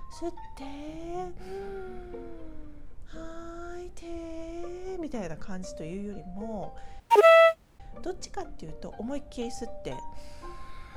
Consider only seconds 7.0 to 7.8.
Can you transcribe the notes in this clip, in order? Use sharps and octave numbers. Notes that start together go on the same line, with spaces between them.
A#5
G#4
E5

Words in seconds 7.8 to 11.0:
どっちかっていうと思いっきり吸って